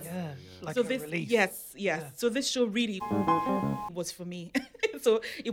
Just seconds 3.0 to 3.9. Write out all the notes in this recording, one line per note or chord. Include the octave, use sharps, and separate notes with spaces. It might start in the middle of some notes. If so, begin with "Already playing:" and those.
Already playing: G#5 C6
G#2 G3
E3 G#5 C6
G3 C4
C#2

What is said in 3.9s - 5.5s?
was for me. so it